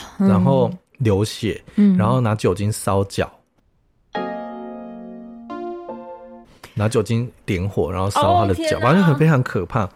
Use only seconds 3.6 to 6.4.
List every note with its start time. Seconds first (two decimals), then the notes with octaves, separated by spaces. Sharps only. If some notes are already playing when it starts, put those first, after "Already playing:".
4.15 F#3 A#3 C4 A4 D#5 F5 G#5
5.50 D4 F4
5.88 A#3 C5 A5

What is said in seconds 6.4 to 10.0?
拿酒精点火，然后烧他的脚，反正很非常可怕。